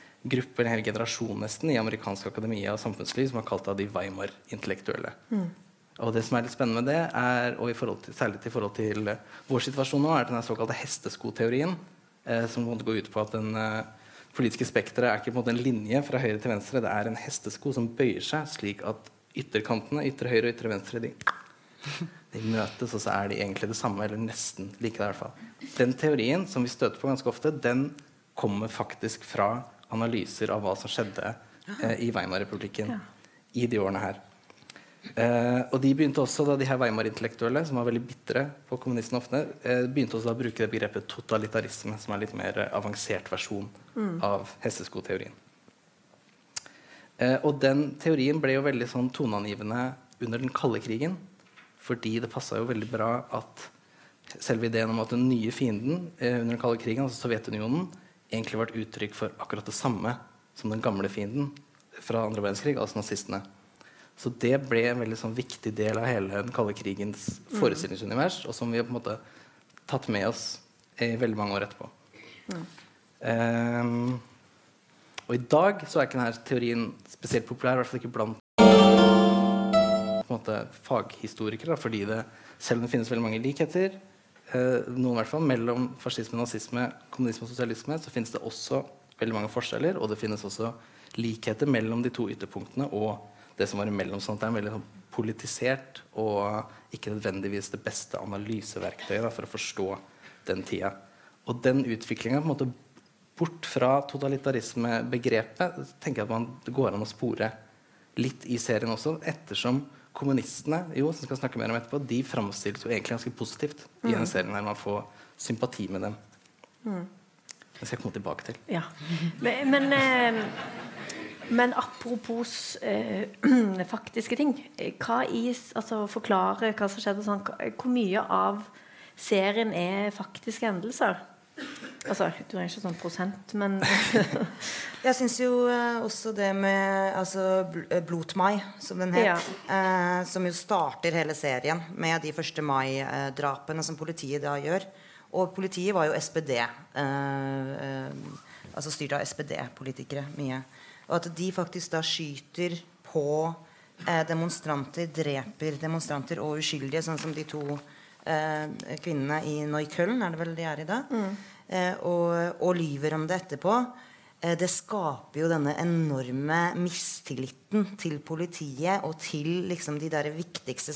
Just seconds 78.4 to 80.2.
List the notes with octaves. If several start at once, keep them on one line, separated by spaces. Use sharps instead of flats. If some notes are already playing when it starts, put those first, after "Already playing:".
A2 G3 A#3 A#4
A4
G4
F4
E5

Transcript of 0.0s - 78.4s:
gruppe, en hel generasjon nesten, i amerikansk akademia og samfunnsliv, som har kalt av de Weimar-intellektuelle. Og det som er litt spennende med det, er, og i til, særlig i forhold til vår situasjon nå, er den såkalte hesteskoteorien, eh, som går ut på at en eh, politiske spekteret er ikke på en måte en linje fra høyre til venstre, det er en hestesko som bøyer seg slik at ytterkantene, ytre høyre og ytre venstre, de, de møtes, og så er de egentlig det samme, eller nesten like det i hvert fall. Den teorien som vi støter på ganske ofte, den kommer faktisk fra analyser av hva som skjedde eh, i Weimar-republikken i de årene her. Eh, og de begynte også da de her Weimar-intellektuelle, som var veldig bitre på kommunistene ofte, eh, begynte også da å bruke det begrepet totalitarisme, som er litt mer avansert versjon av hesteskoteorien. Eh, og den teorien ble jo veldig sånn toneangivende under den kalde krigen. Fordi det passa jo veldig bra at selve ideen om at den nye fienden eh, under den kalde krigen, altså Sovjetunionen, egentlig var et uttrykk for akkurat det samme som den gamle fienden fra andre verdenskrig, altså nazistene. Så det ble en veldig sånn viktig del av hele den kalde krigens forestillingsunivers, og som vi har på en måte tatt med oss i veldig mange år etterpå. Um, og i dag så er ikke denne teorien spesielt populær, i hvert fall ikke blant